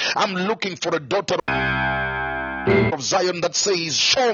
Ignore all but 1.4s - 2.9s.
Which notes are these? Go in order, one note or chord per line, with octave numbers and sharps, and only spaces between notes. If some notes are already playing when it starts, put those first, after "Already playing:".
C2 D#7
A#2 G3 A3 B6 C7